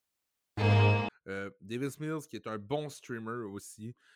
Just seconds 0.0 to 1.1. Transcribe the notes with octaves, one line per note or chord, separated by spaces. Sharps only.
G#2 A#3